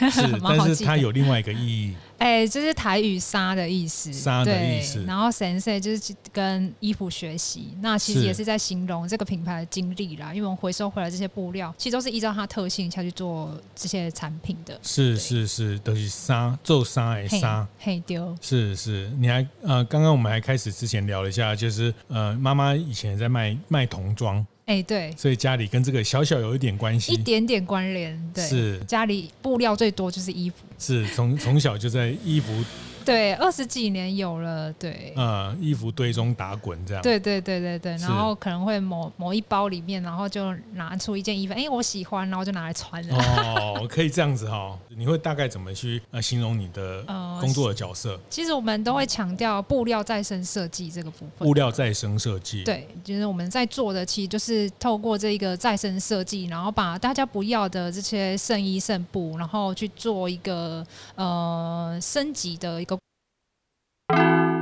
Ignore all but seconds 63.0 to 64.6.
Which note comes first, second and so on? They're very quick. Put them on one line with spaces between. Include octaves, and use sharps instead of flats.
E3 C4 E4 F#4